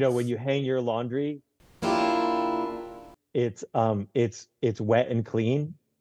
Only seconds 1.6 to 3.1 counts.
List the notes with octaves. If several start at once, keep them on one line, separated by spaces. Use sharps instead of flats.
C#3 A#3 D4 E4 F4 G4